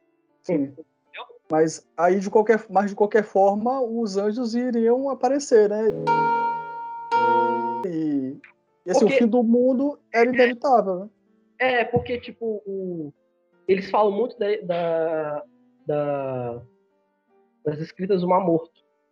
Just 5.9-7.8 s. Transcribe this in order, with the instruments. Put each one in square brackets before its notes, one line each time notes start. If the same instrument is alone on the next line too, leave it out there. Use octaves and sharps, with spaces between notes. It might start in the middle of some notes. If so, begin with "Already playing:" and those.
Already playing: [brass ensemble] D#3 A#3 C#4 G#4 B4
[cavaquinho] A#4
[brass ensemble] B2 A#3 F4 B4 [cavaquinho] A#4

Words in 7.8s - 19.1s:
E e assim, porque... o fim do mundo era inevitável, né? É, porque, tipo, o... eles falam muito da, da, da, das escritas do Mar Morto.